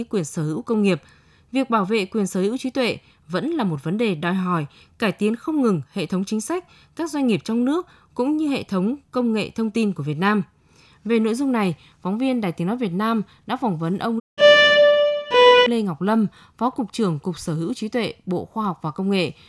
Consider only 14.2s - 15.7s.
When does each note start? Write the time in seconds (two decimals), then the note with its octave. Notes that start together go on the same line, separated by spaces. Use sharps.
14.40 D5
15.32 B4